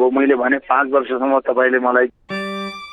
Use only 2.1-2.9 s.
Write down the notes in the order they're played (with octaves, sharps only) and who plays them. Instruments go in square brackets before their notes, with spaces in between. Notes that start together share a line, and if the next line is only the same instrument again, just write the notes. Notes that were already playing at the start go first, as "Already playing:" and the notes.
[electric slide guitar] G3 [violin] D6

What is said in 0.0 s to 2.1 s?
भयो। मैले भने पाँच वर्षसम्म तपाईँले मलाई